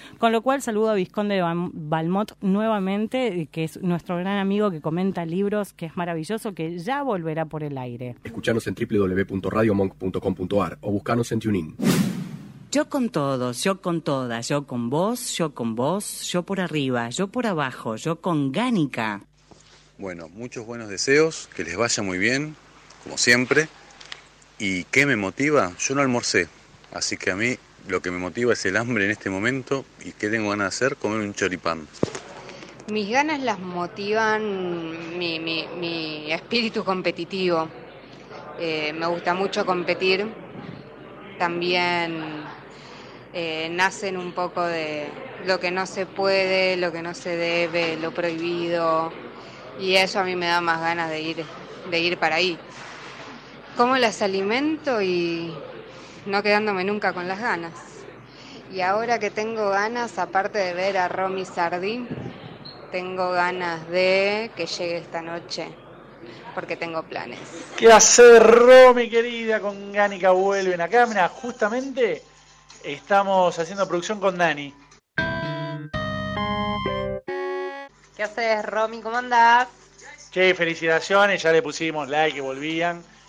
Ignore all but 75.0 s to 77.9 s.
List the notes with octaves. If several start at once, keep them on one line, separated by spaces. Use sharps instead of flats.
D1 B1 C3 E4 G6
D3 D#3
G1 C2 D#5
G#3 C6
G4 C5 D5
C#4 F#4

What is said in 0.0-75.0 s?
Con lo cual saludo a Visconde de Balmot nuevamente, que es nuestro gran amigo que comenta libros, que es maravilloso, que ya volverá por el aire. Escuchanos en www.radiomonk.com.ar o buscanos en TuneIn. Yo con todos, yo con todas, yo con vos, yo con vos, yo por arriba, yo por abajo, yo con Gánica. Bueno, muchos buenos deseos, que les vaya muy bien, como siempre. ¿Y qué me motiva? Yo no almorcé, así que a mí lo que me motiva es el hambre en este momento y qué tengo ganas de hacer, comer un choripán. Mis ganas las motivan mi, espíritu competitivo. Eh, me gusta mucho competir. También eh, nacen un poco de lo que no se puede, lo que no se debe, lo prohibido y eso a mí me da más ganas de ir, de ir para ahí. Cómo las alimento y no quedándome nunca con las ganas. Y ahora que tengo ganas, aparte de ver a Romy Sardín, tengo ganas de que llegue esta noche, porque tengo planes. ¿Qué hacer, Romy querida? Con Gánica vuelven acá. Mira, justamente estamos haciendo producción con Dani.